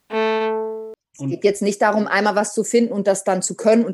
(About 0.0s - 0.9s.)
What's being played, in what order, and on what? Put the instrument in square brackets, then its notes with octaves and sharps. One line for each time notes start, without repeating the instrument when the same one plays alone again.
[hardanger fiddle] A3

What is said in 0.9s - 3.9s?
es geht jetzt nicht darum, einmal was zu finden und das dann zu können und